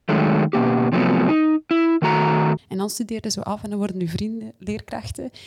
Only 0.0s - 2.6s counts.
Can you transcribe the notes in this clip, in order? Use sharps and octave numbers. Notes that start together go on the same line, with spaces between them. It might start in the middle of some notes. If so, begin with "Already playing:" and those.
D#3 F#3 G#3 A3
B2 E3 A#3 G4
C3 F3 F#3 G#3 A3 B3
D#4
E4
D#3 A3 F#4 A#5